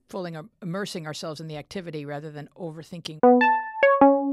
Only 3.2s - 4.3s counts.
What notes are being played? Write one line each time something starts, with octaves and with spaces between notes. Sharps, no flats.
B3
A5
C#5
C#4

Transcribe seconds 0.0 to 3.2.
fully immersing ourselves in the activity rather than overthinking